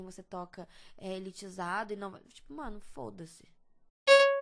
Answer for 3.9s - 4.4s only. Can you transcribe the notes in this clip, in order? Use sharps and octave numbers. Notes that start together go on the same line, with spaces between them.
C#5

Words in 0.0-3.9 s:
você toca é elitizado e não. Tipo, mano, foda-se.